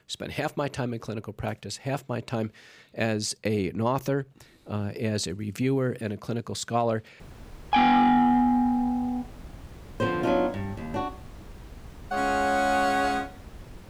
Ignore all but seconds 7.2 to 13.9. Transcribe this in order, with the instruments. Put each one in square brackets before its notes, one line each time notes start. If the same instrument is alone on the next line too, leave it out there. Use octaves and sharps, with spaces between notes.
[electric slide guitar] B3 G5 G#5
[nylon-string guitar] D3 F3 B3 C5
F#3 B3 C4 D4 D#4 F4
G2
D#2
D4 F#4
[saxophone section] G#3 C#4 F4 G#4 C#5 F#5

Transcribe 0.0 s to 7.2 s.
Spent half my time in clinical practice, half my time as a, an author, uh, as a reviewer, and a clinical scholar.